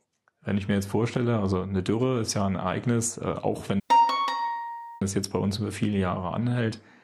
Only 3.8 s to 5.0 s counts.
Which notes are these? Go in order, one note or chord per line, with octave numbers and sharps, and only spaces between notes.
A#5
C#6
A#5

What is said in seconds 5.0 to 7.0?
es jetzt bei uns über viele Jahre anhält,